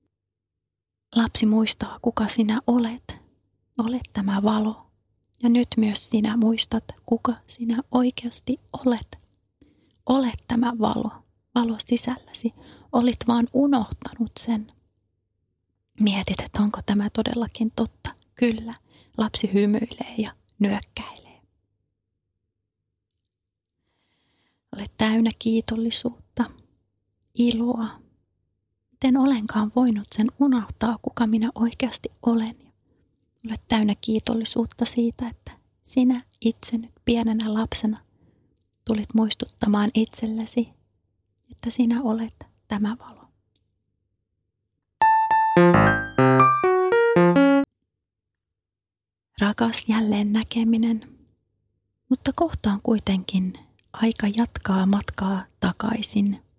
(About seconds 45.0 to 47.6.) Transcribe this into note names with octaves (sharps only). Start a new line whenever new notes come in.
A5
A5
F3
G#1
G6
C3
D6
F#4
A#4
F3
C#4